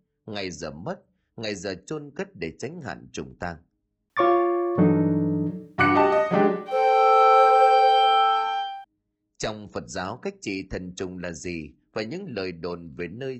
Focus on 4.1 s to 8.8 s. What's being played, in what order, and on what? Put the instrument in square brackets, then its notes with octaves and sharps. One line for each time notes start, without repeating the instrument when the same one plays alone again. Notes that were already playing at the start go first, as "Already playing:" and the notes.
[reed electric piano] F4 C#5 C#6 D6 A6
G2 E3 F#3 D4 D#4 A4
[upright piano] G2 F#4 D6 F#6 C#7
G4 D#5 A5
D#5
F#3 G#3 D4 G4
[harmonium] A4 [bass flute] C5 [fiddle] G5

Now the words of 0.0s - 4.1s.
ngày giờ mất, ngày giờ chôn cất để tránh hạn trùng tang.